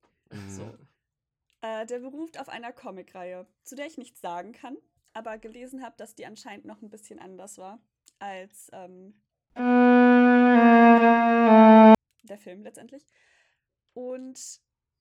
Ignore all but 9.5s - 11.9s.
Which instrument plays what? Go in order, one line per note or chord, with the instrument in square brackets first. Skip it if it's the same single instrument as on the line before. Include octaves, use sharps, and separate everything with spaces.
[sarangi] B3
A#3
A#3
A3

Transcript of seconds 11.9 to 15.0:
der Film letztendlich. Und